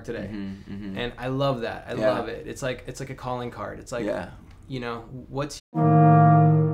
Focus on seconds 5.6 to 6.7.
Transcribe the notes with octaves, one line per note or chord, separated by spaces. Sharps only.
A2 D#3 A#3